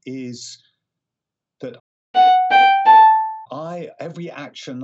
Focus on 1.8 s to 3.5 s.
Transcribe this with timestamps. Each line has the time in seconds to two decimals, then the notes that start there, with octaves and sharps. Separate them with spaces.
2.15 F#5
2.51 G5
2.86 A5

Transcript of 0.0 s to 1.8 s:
is that